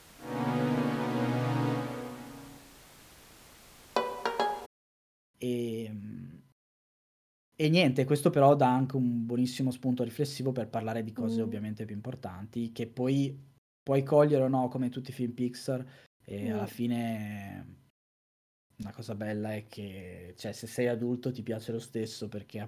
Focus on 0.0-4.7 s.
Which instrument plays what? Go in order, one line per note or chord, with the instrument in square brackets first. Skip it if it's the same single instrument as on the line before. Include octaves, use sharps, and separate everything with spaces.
[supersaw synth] B2 D3 A#3 B3 C#4 D#4
[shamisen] B4
A#4
G#4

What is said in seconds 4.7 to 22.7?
E, e, niente, questo però dà anche un buonissimo spunto riflessivo per parlare di cose mm. ovviamente più importanti, che poi puoi cogliere o no come tutti i film Pixar, e mm. alla fine una cosa bella è che, cioè, se sei adulto ti piace lo stesso, perché a